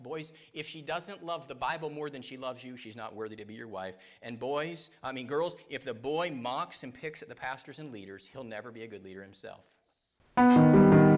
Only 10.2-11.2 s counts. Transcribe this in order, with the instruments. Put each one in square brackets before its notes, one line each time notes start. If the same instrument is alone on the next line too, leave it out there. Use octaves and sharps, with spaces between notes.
[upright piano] B3
D#3
G3
D#3